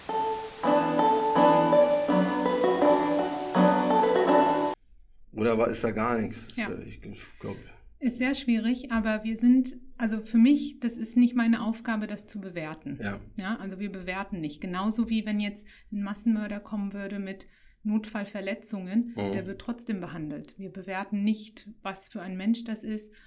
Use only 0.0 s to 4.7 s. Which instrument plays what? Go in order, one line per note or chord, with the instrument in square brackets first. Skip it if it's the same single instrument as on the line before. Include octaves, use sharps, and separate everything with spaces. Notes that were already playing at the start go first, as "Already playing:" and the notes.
[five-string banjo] A4
E3 B3 D4
A4
E3 B3 D4
D5
F#3 B3 D4
B4
F#4
E3 D4
F#4
F#3 B3 D4
A4
B4
F#4
E3 D4 F#4